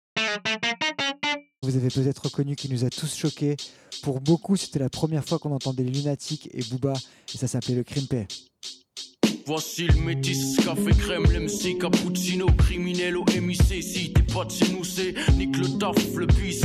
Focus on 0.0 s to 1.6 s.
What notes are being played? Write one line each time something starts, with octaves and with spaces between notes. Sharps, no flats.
A3
G#3
A3
A#3
D#4
C#4
D4